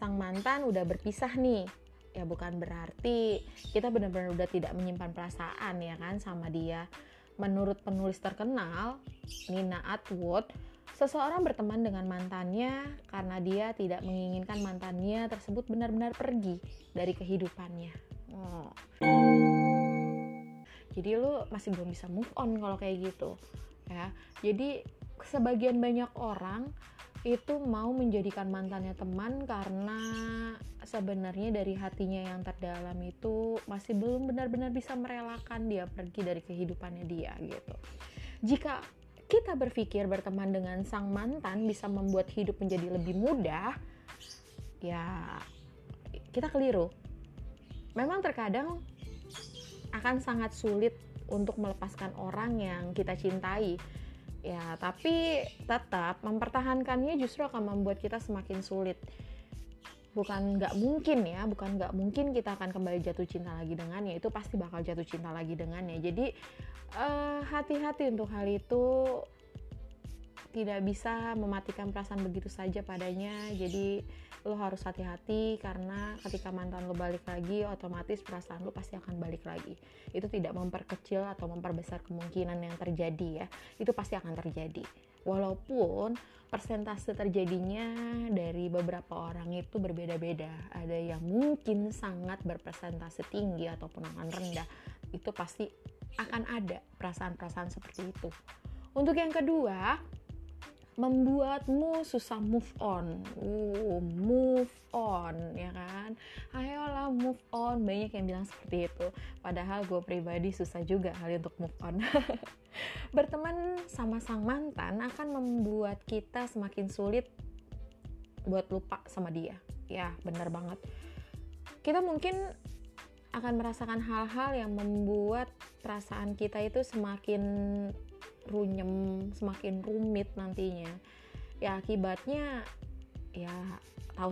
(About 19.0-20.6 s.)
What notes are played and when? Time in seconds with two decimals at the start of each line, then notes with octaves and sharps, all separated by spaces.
19.01 D#3 A#3 C5 G5 C#7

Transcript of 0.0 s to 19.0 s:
sang mantan udah berpisah nih, ya bukan berarti kita benar-benar udah tidak menyimpan perasaan ya kan sama dia. Menurut penulis terkenal, Nina Atwood, seseorang berteman dengan mantannya karena dia tidak menginginkan mantannya tersebut benar-benar pergi dari kehidupannya. Oh,